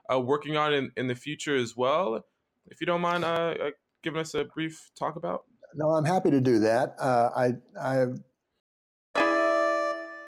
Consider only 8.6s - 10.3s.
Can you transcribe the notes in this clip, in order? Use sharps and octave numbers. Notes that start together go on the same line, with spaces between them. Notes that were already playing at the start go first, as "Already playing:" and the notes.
E4 G#4 D5 E5